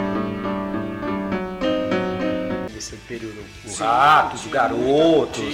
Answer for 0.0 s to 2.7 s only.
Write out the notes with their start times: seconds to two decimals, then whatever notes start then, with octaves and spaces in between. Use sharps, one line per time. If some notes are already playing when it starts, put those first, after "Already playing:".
Already playing: A2 G3 D4
0.15 A2
0.44 G3 D4
0.74 A2
1.02 D4
1.07 G3
1.32 F#3
1.61 C4 D#4
1.91 F#3
2.20 C4 D#4
2.50 F#3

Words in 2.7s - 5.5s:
desse período. O Sim, Ratos, o Garotos.